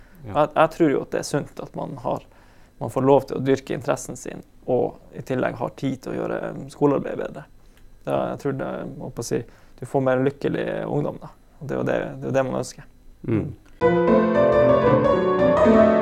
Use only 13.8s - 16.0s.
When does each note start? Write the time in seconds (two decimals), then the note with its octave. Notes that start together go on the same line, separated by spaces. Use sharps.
13.81 F3 B4
14.07 A3 C5
14.34 C3 D5
14.52 D5
14.61 C3
14.69 C#5
14.82 B4
14.86 D3 C5
15.04 C#5
15.13 F#3
15.39 F2 D5
15.57 D#5
15.65 A3
15.74 E5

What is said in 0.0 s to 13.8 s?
Jeg, jeg, tror jo at det er sunt at man, har, man, får lov til å dyrke interessen sin, og i tillegg har tid til å gjøre skolearbeidet bedre. Det, jeg tror det, si, Du får mer lykkelig ungdom. Da. Og det er jo det, det, er det man ønsker. Mm.